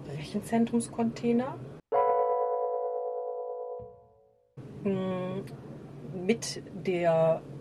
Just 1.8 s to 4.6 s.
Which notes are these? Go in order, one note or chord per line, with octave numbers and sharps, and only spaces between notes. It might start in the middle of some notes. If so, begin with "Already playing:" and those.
A4 B4 C#5 F5 F#5 B5